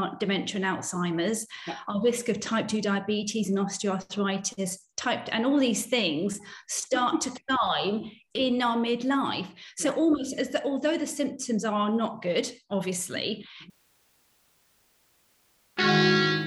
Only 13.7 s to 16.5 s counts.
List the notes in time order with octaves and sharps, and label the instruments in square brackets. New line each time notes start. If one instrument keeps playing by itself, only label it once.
[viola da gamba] G#2 D#3 E3 [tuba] G#3 [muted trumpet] C#4 [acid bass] F#4